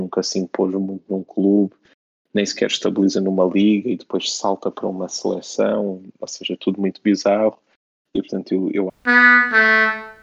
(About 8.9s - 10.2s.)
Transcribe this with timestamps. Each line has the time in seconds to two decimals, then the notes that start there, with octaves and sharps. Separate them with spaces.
9.07 B3
9.52 A3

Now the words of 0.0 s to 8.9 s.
nunca se impôs muito num clube, nem sequer estabiliza numa liga e depois salta para uma seleção, ou seja, tudo muito bizarro. E portanto, eu, eu